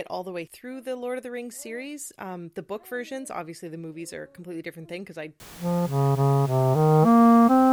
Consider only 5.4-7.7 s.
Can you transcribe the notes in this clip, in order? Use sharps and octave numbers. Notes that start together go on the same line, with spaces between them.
F3
C#3
C#3
C3
D#3
A#3
C4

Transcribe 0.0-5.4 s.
it all the way through the Lord of the Rings series. Um, the book versions, obviously, the movies are a completely different thing because I